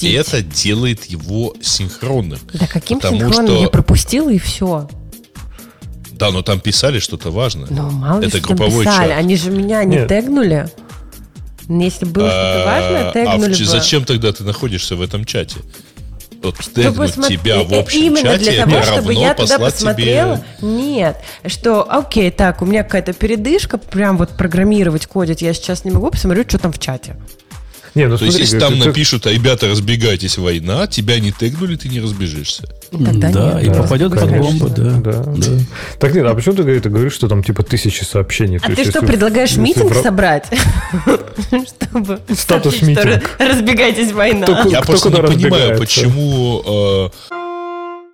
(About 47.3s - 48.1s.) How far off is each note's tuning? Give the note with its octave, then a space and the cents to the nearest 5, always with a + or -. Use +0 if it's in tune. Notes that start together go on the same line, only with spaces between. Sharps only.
F4 -5